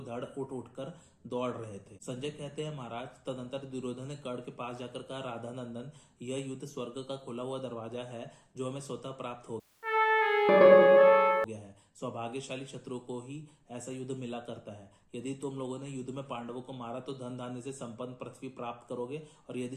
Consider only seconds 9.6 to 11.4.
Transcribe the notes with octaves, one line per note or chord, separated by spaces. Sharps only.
A4
G#4
D5
G#4 C#5
A4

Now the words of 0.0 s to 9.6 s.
धड़ उठ उठकर दौड़ रहे थे। संजय कहते हैं, महाराज, तदंतर दुर्योधन ने कर्ण के पास जाकर कहा, राधा नंदन, यह युद्ध स्वर्ग का खुला हुआ दरवाज़ा है, जो हमें स्वतः प्राप्त हो